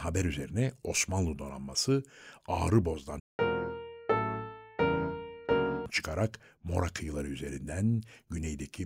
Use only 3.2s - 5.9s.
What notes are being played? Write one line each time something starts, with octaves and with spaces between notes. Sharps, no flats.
E2 B2 G#3 C4 F4 A#4
A1 A2 F#3 A3 A4
F#1 E2 C#3 E3 G3 A#4
D2 C#3 F#3 A#3 D4 A#4